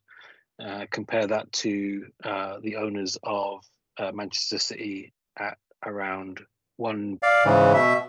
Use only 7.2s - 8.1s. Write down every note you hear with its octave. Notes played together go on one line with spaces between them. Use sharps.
D5 F5
G#2 C#3 E3
B2 E5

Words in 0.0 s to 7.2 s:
Uh, compare that to uh, the owners of uh, Manchester City at around $1